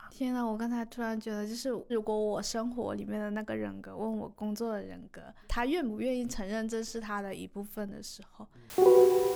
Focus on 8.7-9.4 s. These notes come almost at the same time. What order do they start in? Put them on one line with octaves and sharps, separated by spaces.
F#4 G4 B4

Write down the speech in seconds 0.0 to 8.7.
天呐，我刚才突然觉得，就是如果我生活里面的那个人格问我工作的人格，他愿不愿意承认这是他的一部分的时候，